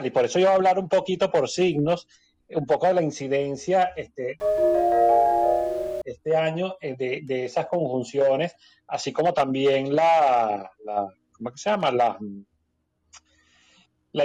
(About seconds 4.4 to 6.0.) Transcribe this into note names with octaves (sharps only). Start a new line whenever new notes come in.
G#4 D#5
F4 D#5
D5 F5
A#4 D5 F5
G#4 F5 G#5
F4 D5 F5
B4 D#5
F#4
D5